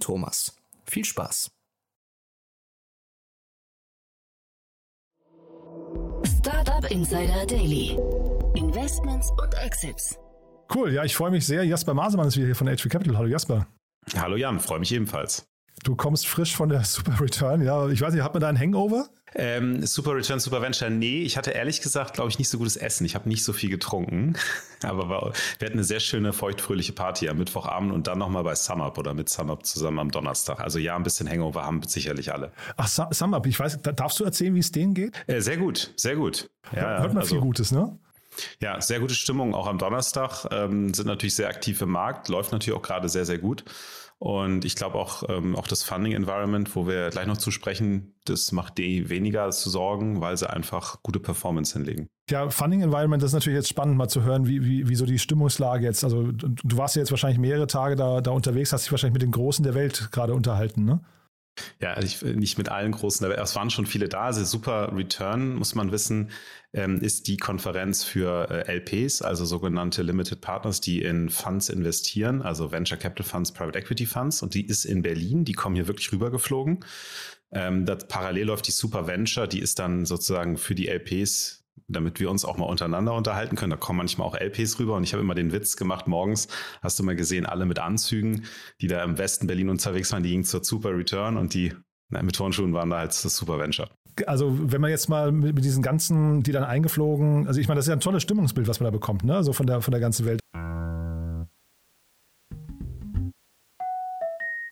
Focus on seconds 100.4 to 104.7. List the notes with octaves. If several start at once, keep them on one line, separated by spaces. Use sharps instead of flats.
E2
D#3
C#4
B1 E2
G#3
F#2 C4
F#5
E5
A#6